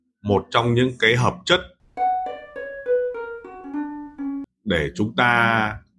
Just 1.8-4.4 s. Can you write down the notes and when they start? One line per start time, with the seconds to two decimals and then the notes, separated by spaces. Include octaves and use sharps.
1.97 F#5
2.26 D5
2.56 C#5
2.86 B4
3.14 A#4
3.44 F#4
3.64 C#4
3.74 D4
4.18 C#4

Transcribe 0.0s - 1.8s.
một trong những cái hợp chất